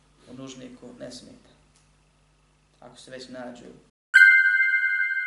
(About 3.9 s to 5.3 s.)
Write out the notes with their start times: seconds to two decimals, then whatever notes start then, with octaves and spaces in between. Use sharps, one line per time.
4.14 F#6 G6 C7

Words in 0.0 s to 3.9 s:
u nužniku ne smeta. Ako se već nađu